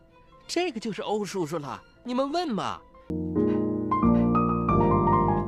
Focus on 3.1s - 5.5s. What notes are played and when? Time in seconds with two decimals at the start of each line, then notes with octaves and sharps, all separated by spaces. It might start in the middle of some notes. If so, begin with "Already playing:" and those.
Already playing: F2 D#3 A#3 D#4
3.35 A#2 G#3 D#4
3.91 C6
4.02 A#1 A#2 F3 A#3 D4 D6
4.35 D#6
4.49 D#6
4.69 G#1 G2 F3 A#3 D6
4.80 A#5
4.91 C6
5.07 A#5
5.13 C6
5.28 G#5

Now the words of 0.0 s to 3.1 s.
：“这个就是欧叔叔了，你们问嘛，